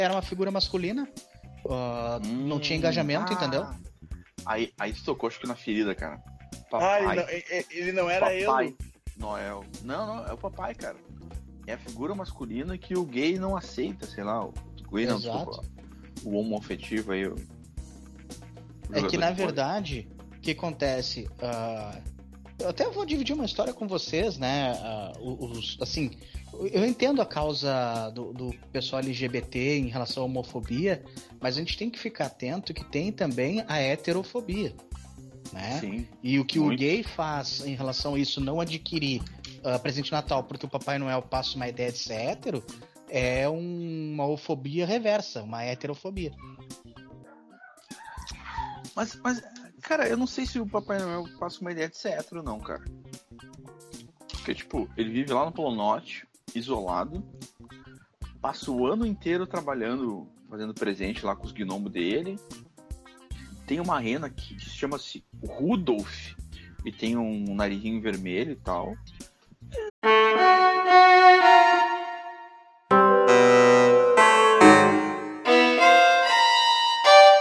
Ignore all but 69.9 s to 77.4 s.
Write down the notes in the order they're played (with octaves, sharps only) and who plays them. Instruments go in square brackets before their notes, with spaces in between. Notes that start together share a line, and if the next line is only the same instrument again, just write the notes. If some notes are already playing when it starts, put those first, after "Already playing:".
[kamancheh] A3
F#4
F#4
F4 A#5
[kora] G3 [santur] C4
[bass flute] B4
[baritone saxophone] B2
[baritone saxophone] A3 [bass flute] A4 [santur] C5 C#5
[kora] G#2 D#3 D5 [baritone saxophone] F#3
[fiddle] B3 E4
C5 F5
A#5 B5
D5 G5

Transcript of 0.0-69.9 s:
era uma figura masculina. ah, não tinha engajamento, ah. entendeu? Aí, aí tu tocou, acho que na ferida, cara. Ah, Papai, ele não, ele não era papai eu. Noel. Não, não, é o papai, cara. É a figura masculina que o gay não aceita, sei lá. O gay não, desculpa. O homoafetivo aí. O... É que na verdade, o que acontece? ah, eu até vou dividir uma história com vocês, né? ah, os, assim, eu entendo a causa do, do pessoal LGBT em relação à homofobia, mas a gente tem que ficar atento que tem também a heterofobia, né? Sim. E o que Muito. o gay faz em relação a isso, não adquirir ah, presente de Natal porque o Papai Noel passa uma ideia de ser hétero, é um- uma homofobia reversa, uma heterofobia. Mas, mas, Cara, eu não sei se o Papai Noel passa uma ideia de ser hétero, não, cara. Porque, tipo, ele vive lá no Polo Norte, isolado, passa o ano inteiro trabalhando, fazendo presente lá com os gnomos dele. Tem uma rena que, que chama-se Rudolph e tem um narizinho vermelho e tal. Ele